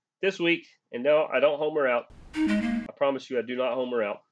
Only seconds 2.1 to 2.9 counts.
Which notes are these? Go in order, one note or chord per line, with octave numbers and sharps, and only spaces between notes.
D#4
G#3
A#3